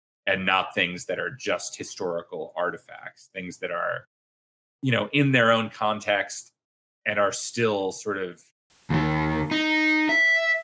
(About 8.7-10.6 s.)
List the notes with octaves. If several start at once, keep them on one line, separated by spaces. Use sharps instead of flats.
D#2 D#3
D#4
E5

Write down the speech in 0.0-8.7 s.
and not things that are just historical artifacts things that are you know in their own context and are still sort of